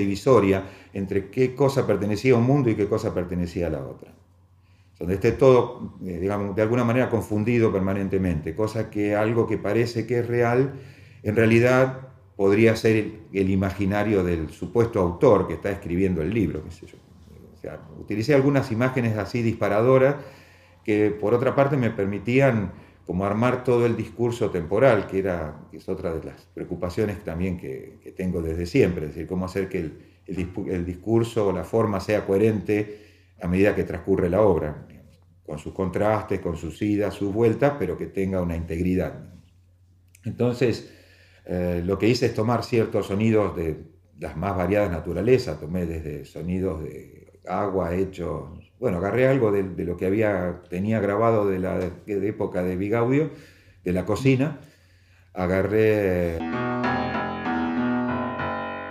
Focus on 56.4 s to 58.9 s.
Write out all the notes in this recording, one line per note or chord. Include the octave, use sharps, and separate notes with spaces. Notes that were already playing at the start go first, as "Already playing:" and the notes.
Already playing: E2
B2
F1
F1
E2
B2
F#1
F#1